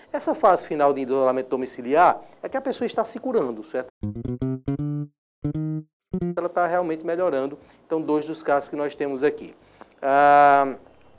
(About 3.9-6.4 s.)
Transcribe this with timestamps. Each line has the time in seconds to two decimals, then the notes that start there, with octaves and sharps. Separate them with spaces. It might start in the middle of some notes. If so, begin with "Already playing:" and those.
4.03 G#2
4.15 A#2
4.25 C3
4.28 B2
4.42 C3
4.68 C#3
4.79 D3
5.44 D3
5.54 D#3
6.13 F#3
6.21 F3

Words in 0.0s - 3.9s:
Essa fase final de isolamento domiciliar é que a pessoa está se curando, certo?